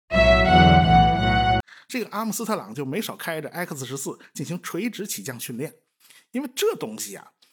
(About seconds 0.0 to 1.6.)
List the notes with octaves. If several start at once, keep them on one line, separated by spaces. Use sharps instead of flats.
B1 A2 F#3 E5
E2 D3 F#3 F#5
B1 A2 E3 F#5
B1 A2 F#3 F#5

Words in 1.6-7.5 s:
这个阿姆斯特朗就没少开着 X 十四进行垂直起降训练。因为这东西啊，